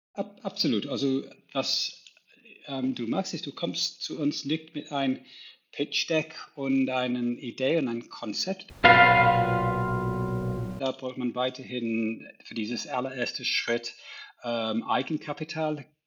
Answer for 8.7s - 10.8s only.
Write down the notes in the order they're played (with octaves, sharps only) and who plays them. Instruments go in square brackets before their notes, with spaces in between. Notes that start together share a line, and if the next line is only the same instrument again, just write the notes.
[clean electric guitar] B1 A#2 F4 B4 F5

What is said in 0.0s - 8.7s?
Ab, absolut. Also was ähm, du machst, ist, du kommst zu uns nicht mit einem Pitch Deck und einer Idee und einem Konzept.